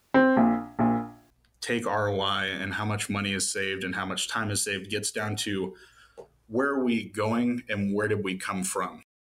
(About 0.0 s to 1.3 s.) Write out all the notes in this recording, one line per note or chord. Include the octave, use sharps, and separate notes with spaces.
C4
A#1 A#2
A#1 A#2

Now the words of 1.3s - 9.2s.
take ROI and how much money is saved and how much time is saved gets down to where are we going and where did we come from.